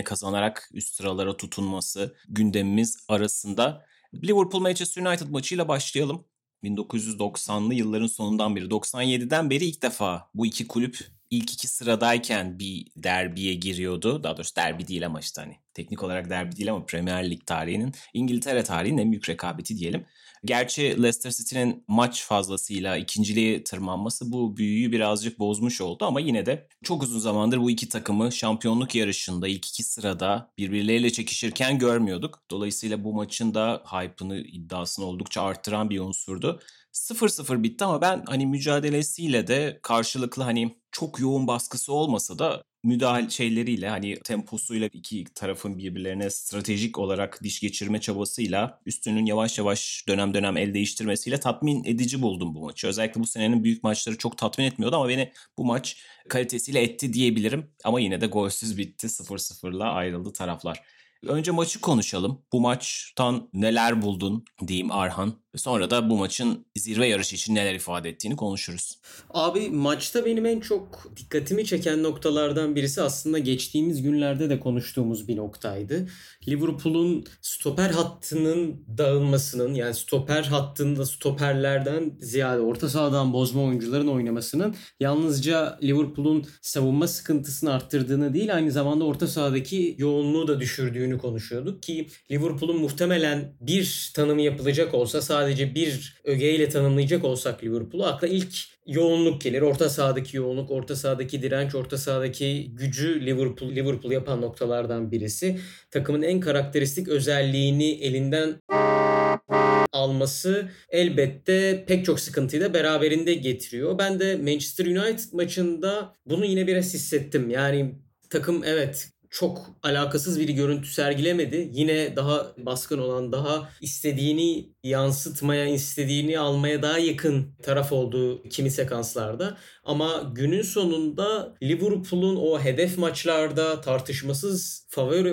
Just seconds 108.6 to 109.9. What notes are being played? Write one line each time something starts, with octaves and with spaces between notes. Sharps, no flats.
C#3 G#3 D#4 G4
C#3 G#3 D#4 G4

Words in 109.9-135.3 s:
alması elbette pek çok sıkıntıyı da beraberinde getiriyor. Ben de Manchester United maçında bunu yine biraz hissettim. Yani takım evet çok alakasız bir görüntü sergilemedi. Yine daha baskın olan, daha istediğini yansıtmaya, istediğini almaya daha yakın taraf olduğu kimi sekanslarda. Ama günün sonunda Liverpool'un o hedef maçlarda tartışmasız favori